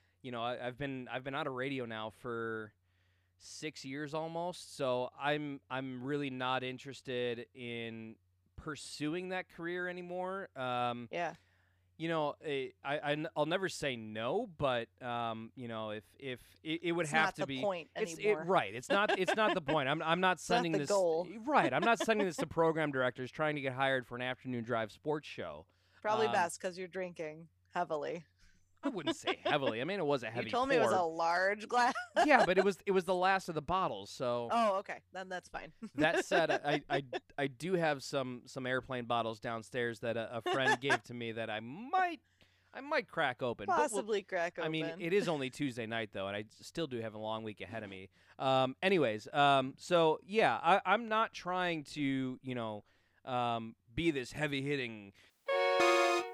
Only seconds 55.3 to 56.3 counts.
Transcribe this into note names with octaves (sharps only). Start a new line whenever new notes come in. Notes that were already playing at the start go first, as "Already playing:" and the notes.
F#4 A#4 C#5
F4 D#6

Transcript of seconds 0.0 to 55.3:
you know, I, I've been I've been out of radio now for six years almost. So I'm I'm really not interested in pursuing that career anymore. Um, Yeah. You know, eh, I, I will never say no, but um, you know, if if it, it would It's have not to the be point it's it, right. It's not it's not the point. I'm I'm not not sending the this goal. right. I'm not sending this to program directors trying to get hired for an afternoon drive sports show. Probably Um, best because you're drinking heavily. I wouldn't say heavily. I mean, it was a heavy. you told me it was a large glass. yeah, but it was it was the last of the bottles. So oh, okay. Then that's fine. that said, I, I I do have some some airplane bottles downstairs that a, a friend gave to me that I might I might crack open. but we'll- Possibly crack open. I mean, it is only Tuesday night though, and I still do have a long week ahead of me. Um, anyways, um, so yeah, I, I'm not trying to, you know, um, be this heavy hitting,